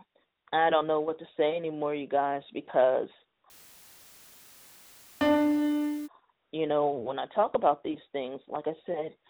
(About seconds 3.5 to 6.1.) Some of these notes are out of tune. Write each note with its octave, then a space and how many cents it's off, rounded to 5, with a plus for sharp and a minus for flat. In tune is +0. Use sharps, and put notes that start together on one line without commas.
D4 +15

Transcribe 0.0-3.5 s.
i don't know what to say anymore you guys because